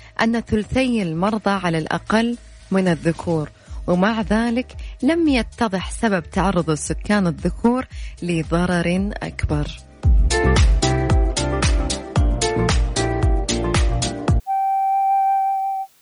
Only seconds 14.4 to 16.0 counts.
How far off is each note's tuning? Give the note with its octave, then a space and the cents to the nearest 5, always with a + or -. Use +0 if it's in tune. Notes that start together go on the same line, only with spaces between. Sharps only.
G5 -15